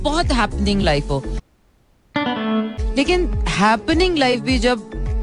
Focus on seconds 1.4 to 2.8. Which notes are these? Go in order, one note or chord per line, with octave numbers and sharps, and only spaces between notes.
D4
B3
A3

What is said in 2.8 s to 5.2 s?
लेकिन हैपनिंग लाइफ भी जब